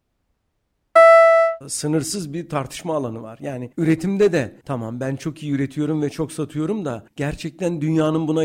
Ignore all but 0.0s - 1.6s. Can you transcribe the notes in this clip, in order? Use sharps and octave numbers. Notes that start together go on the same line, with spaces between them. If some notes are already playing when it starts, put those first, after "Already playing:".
E5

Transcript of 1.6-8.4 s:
Sınırsız bir tartışma alanı var. Yani üretimde de tamam ben çok iyi üretiyorum ve çok satıyorum da gerçekten dünyanın buna